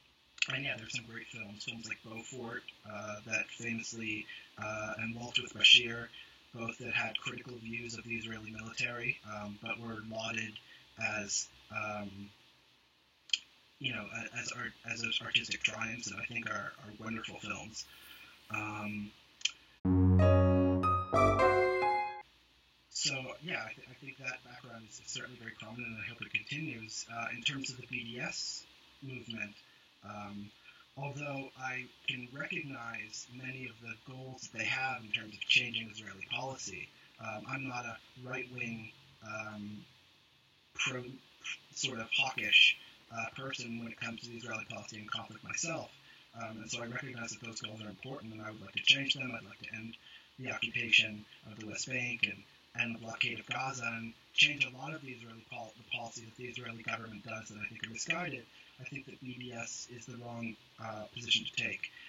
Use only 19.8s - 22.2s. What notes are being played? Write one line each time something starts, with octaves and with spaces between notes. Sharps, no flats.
F#2
C#4 D#5
D#6
G1 E5 D6
F#4 C5 C7
G#5